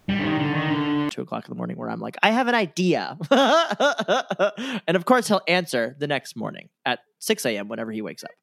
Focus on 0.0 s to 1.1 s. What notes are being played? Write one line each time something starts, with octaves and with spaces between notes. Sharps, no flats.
G3
D3
D#3
D3
D#3
D3